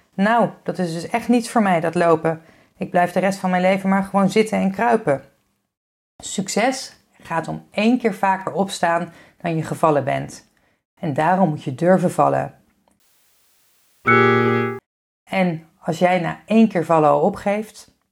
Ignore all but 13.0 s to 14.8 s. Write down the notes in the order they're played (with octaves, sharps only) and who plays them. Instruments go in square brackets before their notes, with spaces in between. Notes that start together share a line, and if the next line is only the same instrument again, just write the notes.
[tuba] A#2 [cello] G4 G#4 [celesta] E6 F#6 C#7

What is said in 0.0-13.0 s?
Nou, dat is dus echt niets voor mij, dat lopen. Ik blijf de rest van mijn leven maar gewoon zitten en kruipen. Succes gaat om één keer vaker opstaan dan je gevallen bent. En daarom moet je durven vallen.